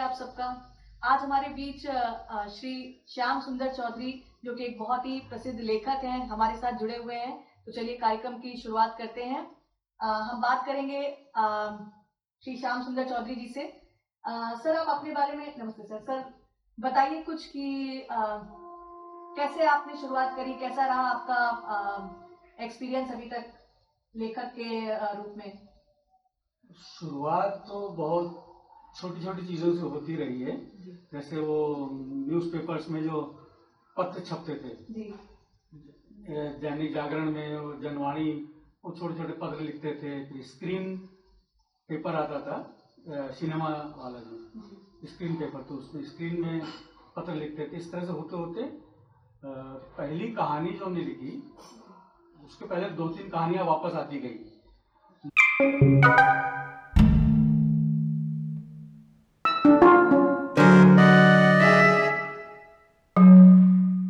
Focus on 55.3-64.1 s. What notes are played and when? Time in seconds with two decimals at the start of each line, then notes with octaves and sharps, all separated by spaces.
55.37 C6 D6 D#6
55.60 C#4
55.81 C#3
56.03 B4 D#5 F#5
56.18 G5
56.96 D#3 A3
59.45 E6
59.65 D4
59.82 F4
60.11 C#4
60.57 D3 F#3 A#4 C5 G#5
60.97 D5 D#5 F#5
61.59 G#4 E5
63.17 F#3